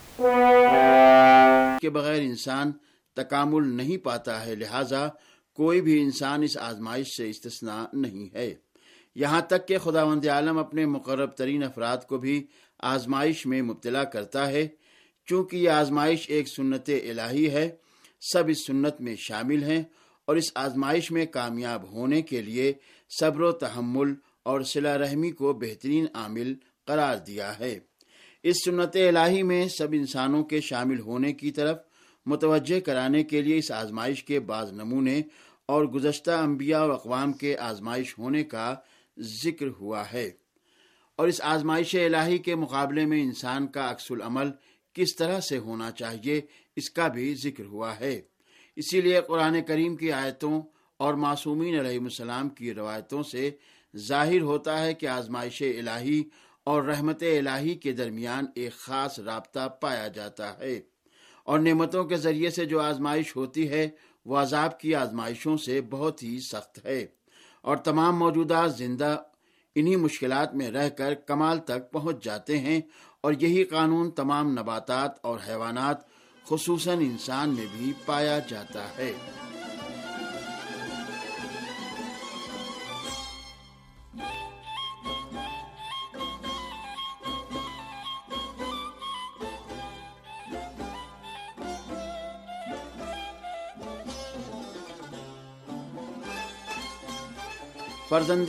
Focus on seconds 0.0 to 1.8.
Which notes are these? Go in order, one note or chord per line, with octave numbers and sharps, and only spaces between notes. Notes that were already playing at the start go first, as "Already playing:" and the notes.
B3
C3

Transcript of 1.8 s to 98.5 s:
کے بغیر انسان تکامل نہیں پاتا ہے، لہذا کوئی بھی انسان اس آزمائش سے استثناء نہیں ہے۔ یہاں تک کہ خدا وند عالم اپنے مقرب ترین افراد کو بھی آزمائش میں مبتلا کرتا ہے۔ چونکہ یہ آزمائش ایک سنت الہی ہے، سب اس سنت میں شامل ہیں اور اس آزمائش میں کامیاب ہونے کے لیے صبر و تحمل اور صلہ رحمی کو بہترین عامل قرار دیا ہے۔ اس سنت الہی میں سب انسانوں کے شامل ہونے کی طرف متوجہ کرانے کے لیے اس آزمائش کے بعض نمونے اور گزشتہ انبیاء و اقوام کے آزمائش ہونے کا ذکر ہوا ہے۔ اور اس آزمائش الہی کے مقابلے میں انسان کا عکس العمل کس طرح سے ہونا چاہیے، اس کا بھی ذکر ہوا ہے۔ اسی لیے قرآن کریم کی آیتوں اور معصومین علیہ السلام کی روایتوں سے ظاہر ہوتا ہے کہ آزمائش الہی اور رحمت الہی کے درمیان ایک خاص رابطہ پایا جاتا ہے۔ اور نعمتوں کے ذریعے سے جو آزمائش ہوتی ہے، وہ عذاب کی آزمائشوں سے بہت ہی سخت ہے۔ اور تمام موجودہ زندہ انہی مشکلات میں رہ کر کمال تک پہنچ جاتے ہیں اور یہی قانون تمام نباتات اور حیوانات خصوصاً انسان میں بھی پایا جاتا ہے۔ فرزند